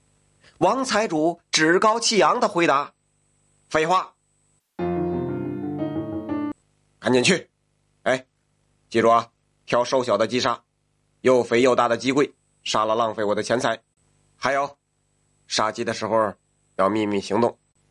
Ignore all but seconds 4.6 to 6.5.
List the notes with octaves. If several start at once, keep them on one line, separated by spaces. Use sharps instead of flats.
F2 F4
D#3
C3
G2
G2
D3
A2 D#4
A2
A2
A2 D4